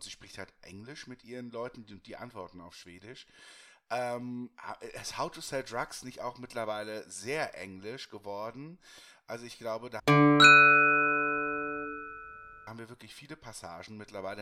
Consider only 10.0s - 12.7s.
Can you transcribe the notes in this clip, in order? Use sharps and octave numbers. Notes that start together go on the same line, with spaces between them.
D3
E6 F#6 D#7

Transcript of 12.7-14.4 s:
haben wir wirklich viele Passagen mittlerweile